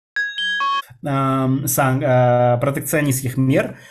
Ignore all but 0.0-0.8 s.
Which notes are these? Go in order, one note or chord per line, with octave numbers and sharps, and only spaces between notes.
G#6
G7
C#6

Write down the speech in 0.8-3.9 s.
э, сан, э, протекционистских мер.